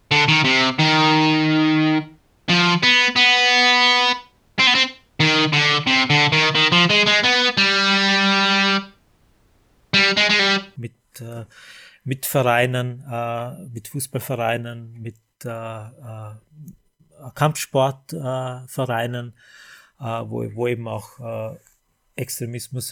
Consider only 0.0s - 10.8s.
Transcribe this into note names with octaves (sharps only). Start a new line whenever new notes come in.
D3
D#3
C3
D#3
F3
B3
B3
C4
B3
C4
D#3
D3
C3
D3
D#3
D#3
F3
G#3
G#3
B3
G3
G3
G#3
G#3
G3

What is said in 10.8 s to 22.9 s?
mit, äh, mit Vereinen, äh, mit Fußballvereinen, mit äh, äh, Kampfsportvereinen, äh, wo, wo eben auch äh, Extremismus